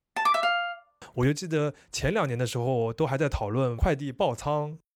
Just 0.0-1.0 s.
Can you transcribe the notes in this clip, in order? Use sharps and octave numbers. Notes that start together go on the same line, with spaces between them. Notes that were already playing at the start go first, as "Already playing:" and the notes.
A5
D6
E5
F5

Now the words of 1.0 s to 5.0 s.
我就记得前两年的时候，都还在讨论快递爆仓。